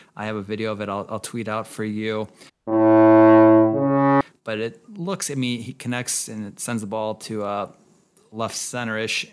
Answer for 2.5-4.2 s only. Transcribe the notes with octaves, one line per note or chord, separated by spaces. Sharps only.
A2
C#3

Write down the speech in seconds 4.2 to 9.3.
But it looks, I mean, he connects and it sends the ball to uh, left centerish.